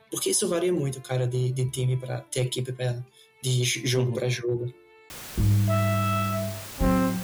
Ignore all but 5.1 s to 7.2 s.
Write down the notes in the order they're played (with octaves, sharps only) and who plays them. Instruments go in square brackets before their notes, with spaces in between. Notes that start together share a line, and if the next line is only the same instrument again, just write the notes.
[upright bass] G#2 G3
[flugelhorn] E5
[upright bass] A1 F#3 [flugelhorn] C4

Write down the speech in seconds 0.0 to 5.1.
porque isso varia muito, cara, de, de time para de equipe para de jogo para jogo.